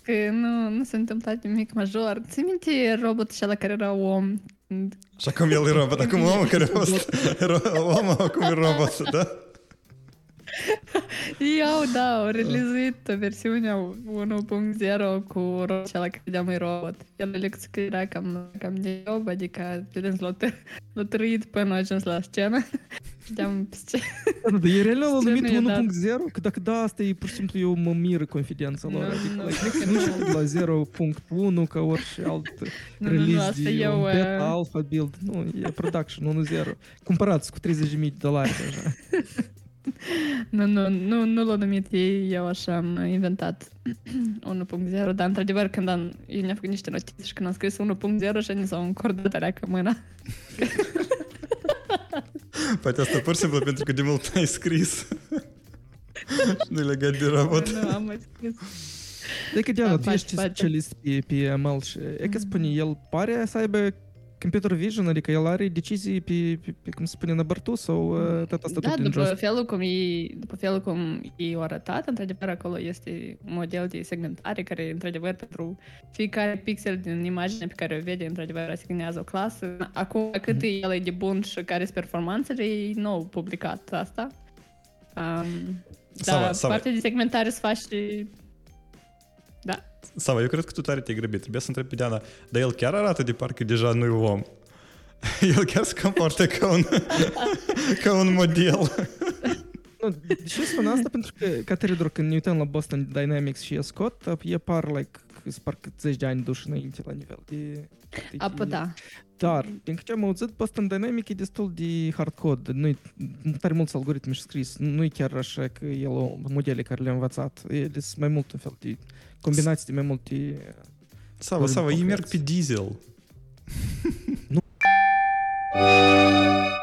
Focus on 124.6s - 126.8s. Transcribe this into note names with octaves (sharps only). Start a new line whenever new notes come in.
G5 A6 D7
G2 D5 F#5 D#6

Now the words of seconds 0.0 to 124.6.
că nu, nu s-a întâmplat nimic major. Ți minte robotul acela care era om, Și acum el e robot, acum omul care a fost omul, acum e robot, da? Eu, da, au releazuit versiunea 1.0 cu cel care vedeam e robot. El le era cam, cam de job, adică evident l-a trăit până a ajuns la scenă. Știam pe scenă. Da, dar e real l-au numit 1.0? Că dacă da, asta e pur și simplu eu mă mir confidența lor. Adică nu știu la 0.1 ca orice alt release de un beta, alpha build. Nu, e production 1.0. Cumpărați cu 30.000 de dolari deja. Nu, nu, nu, nu l-au numit ei, eu așa am inventat 1.0, dar într-adevăr când am, eu ne-am făcut niște notițe și când am scris 1.0 și ni s-au încordat alea că mâna. Poate asta pur și simplu pentru că de mult ai scris. și nu legat de robot. Nu, am mai scris. Deci, Diana, tu ești specialist pe, pe ML și e că spune, el pare să aibă computer vision, adică el are decizii pe, pe, pe cum se spune, în bărtu sau uh, tot asta da, tot după jos? felul, cum ei, după felul cum ei au arătat, într-adevăr acolo este un model de segmentare care, într-adevăr, pentru fiecare pixel din imagine pe care o vede, într-adevăr, asignează o clasă. Acum, cât mm-hmm. el e de bun și care sunt performanțele, ei nu au publicat asta. Um, dar partea de segmentare se face da. Sava, eu cred că tu tare te-ai grăbit. Trebuie să întreb pe Diana, dar el chiar arată de parcă deja nu e om. El chiar se comportă ca un, ca un model. Nu, de ce spun asta? Pentru că, ca Teredor, când ne uităm la Boston Dynamics și e Scott, e par, like, parcă 10 de ani duși înainte la nivel de... Apă, da. Dar, din câte am auzit, Boston Dynamics e destul de hardcode. Nu tare mulți algoritmi și scris. Nu e chiar așa că el o modele care le-a învățat. Ele sunt mai mult un fel de combinații de mai multe... Sava, Sava, ei merg pe diesel. Nu